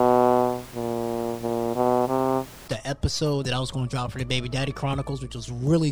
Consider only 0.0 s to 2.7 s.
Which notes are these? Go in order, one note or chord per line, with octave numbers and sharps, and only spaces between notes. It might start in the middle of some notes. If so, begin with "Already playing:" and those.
Already playing: B2
A#2
A#2
B2
C3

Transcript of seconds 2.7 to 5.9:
the episode that I was going to drop for the Baby Daddy Chronicles, which was really